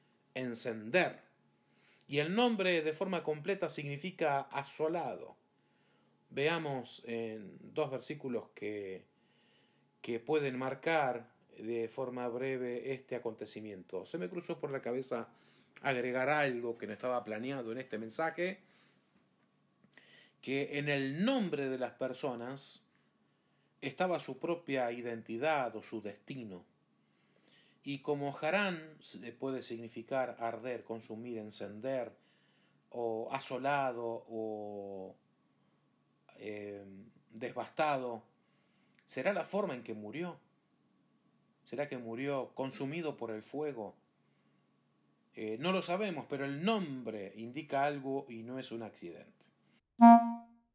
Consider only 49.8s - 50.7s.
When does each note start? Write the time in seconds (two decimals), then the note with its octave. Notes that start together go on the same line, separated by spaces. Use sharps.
50.01 A#3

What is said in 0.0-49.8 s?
encender. Y el nombre de forma completa significa asolado. Veamos en dos versículos que, que pueden marcar de forma breve este acontecimiento. Se me cruzó por la cabeza agregar algo que no estaba planeado en este mensaje, que en el nombre de las personas estaba su propia identidad o su destino. Y como Harán puede significar arder, consumir, encender, o asolado, o eh, devastado, será la forma en que murió. ¿Será que murió consumido por el fuego? Eh, no lo sabemos, pero el nombre indica algo y no es un accidente.